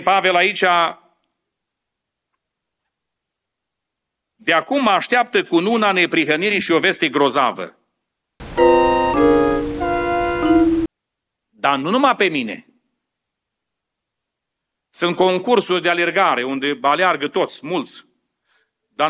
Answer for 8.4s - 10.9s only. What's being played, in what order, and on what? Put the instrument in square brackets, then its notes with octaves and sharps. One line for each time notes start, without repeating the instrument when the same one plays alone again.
[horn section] C4 D#5 A#5 [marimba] F4 B4
[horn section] C#3 G#4 [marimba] D4 A#4
[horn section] F4 B4 F5
[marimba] D#4 E4